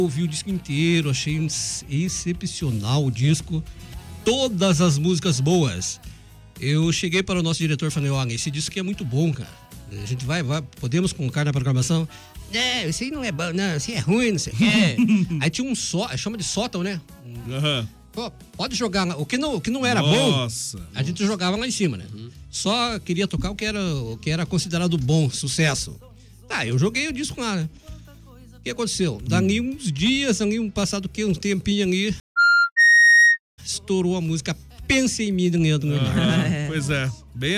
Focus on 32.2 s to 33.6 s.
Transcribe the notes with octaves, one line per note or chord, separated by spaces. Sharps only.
F6
A#6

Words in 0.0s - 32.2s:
ouvi o disco inteiro, achei ex- excepcional o disco. Todas as músicas boas. Eu cheguei para o nosso diretor e falei, olha, esse disco aqui é muito bom, cara. A gente vai, vai, podemos colocar na programação? É, esse aí não é bom, não, esse aí é ruim, não sei o quê. aí tinha um só, chama de sótão, né? Aham. Pô, pode jogar lá. O que não, o que não era bom, Nossa. a gente jogava lá em cima, né? Só queria tocar o que era, o que era considerado bom, sucesso. Tá, eu joguei o disco lá, né? O que aconteceu? Dali uns dias, ali, um passado que um tempinho ali,